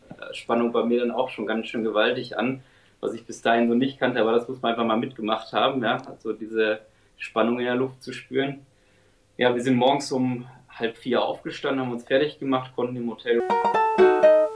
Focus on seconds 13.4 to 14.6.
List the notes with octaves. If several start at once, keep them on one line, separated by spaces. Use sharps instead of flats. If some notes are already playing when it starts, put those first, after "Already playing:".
Already playing: F#4
A#4 A#5
A#5
A4 A5
D#4 F#4 A4 F#5
D#4 D#5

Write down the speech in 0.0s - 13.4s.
Spannung bei mir dann auch schon ganz schön gewaltig an, was ich bis dahin so nicht kannte, aber das muss man einfach mal mitgemacht haben, ja, also diese Spannung in der Luft zu spüren. Ja, wir sind morgens um halb vier aufgestanden, haben uns fertig gemacht, konnten im Hotel